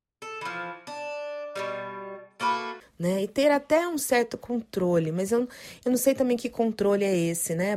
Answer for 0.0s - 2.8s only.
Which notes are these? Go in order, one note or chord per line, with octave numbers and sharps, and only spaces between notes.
A4
E3 F3
D4
B2 D3 G3
A3 A#3 F#4 B4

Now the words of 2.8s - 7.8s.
né? E ter até um certo controle, mas eu, eu não sei também que controle é esse, né?